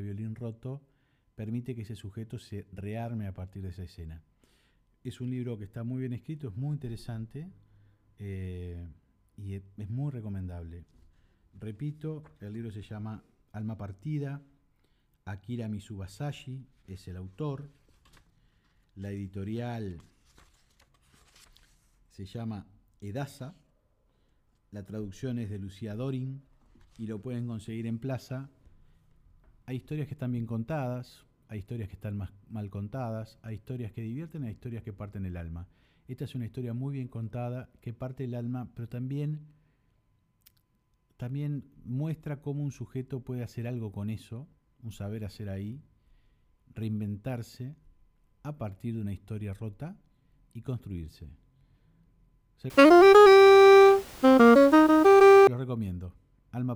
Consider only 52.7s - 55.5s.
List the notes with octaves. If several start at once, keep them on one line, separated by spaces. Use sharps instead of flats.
C#4
D#4
F4
G4
G#4
G4
C4
A#3
C#4
D#4
D#4
G4
G4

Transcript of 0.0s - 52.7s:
el violín roto, permite que ese sujeto se rearme a partir de esa escena. Es un libro que está muy bien escrito, es muy interesante eh, y es muy recomendable. Repito, el libro se llama Alma Partida, Akira Mitsubasashi es el autor, la editorial se llama Edasa, La traducción es de Lucía Dorin y lo pueden conseguir en Plaza. Hay historias que están bien contadas, hay historias que están mal contadas, hay historias que divierten, hay historias que parten el alma. Esta es una historia muy bien contada que parte el alma, pero también, también muestra cómo un sujeto puede hacer algo con eso, un saber hacer ahí, reinventarse a partir de una historia rota y construirse. Se